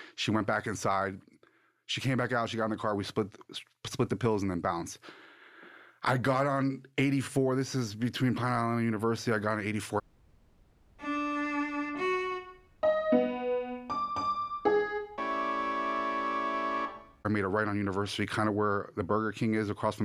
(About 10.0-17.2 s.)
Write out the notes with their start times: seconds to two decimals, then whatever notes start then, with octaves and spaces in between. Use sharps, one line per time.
11.01 D4
11.97 F#4
12.83 D#5
13.12 B3
13.90 D6
14.16 D6
14.65 G#4
15.18 A3 C#4 E4 G4 C#5 D5